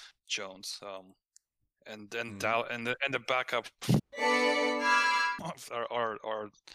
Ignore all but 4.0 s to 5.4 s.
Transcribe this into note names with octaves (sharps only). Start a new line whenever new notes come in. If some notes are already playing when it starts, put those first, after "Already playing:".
B3 D4 A4 D5 B6 C#7
B5 D6 E6 F6 G#6 C7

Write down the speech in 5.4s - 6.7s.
are are, are